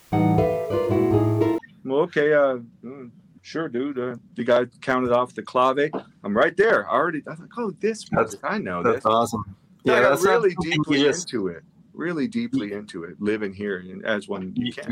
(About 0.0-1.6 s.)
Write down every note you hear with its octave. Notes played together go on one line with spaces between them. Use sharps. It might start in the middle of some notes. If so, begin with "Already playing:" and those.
A2 E3 G3 D#4 F#5
G4 A4 B4 E5 F5
F4 A#4 B4 D5
A#2 G#3 E4 F#4
A2 D#4 G#4
E4 F4 A4 A#4